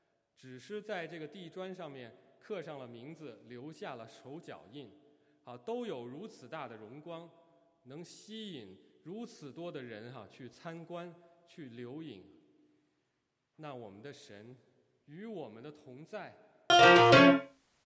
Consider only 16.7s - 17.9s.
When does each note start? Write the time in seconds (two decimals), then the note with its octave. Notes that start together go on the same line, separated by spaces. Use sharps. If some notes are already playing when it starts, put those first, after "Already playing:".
Already playing: F4
16.79 F3 A#3
16.96 A#2
17.12 F3 A3 C#4